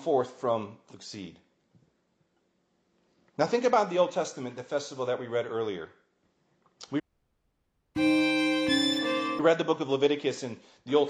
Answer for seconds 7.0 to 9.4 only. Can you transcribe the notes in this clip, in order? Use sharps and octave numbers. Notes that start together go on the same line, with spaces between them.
D#4 C5 G5
C#4 A6
A#3 C5